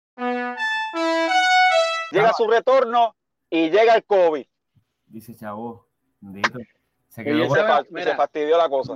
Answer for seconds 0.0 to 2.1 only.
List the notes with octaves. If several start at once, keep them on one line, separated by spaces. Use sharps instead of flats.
B3
A5
E4
F#5
E5